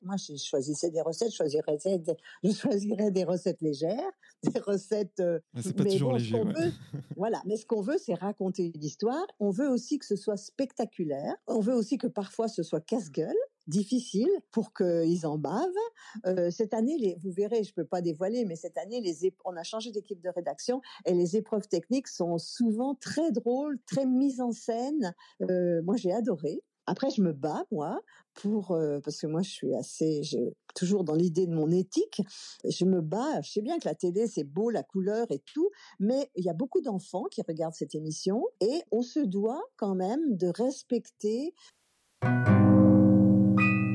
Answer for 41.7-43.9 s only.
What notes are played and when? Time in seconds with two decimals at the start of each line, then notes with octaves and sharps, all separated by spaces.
42.22 B2 B3
42.46 G#2 B2 G3 C4
43.57 D#6 B6 D#7 E7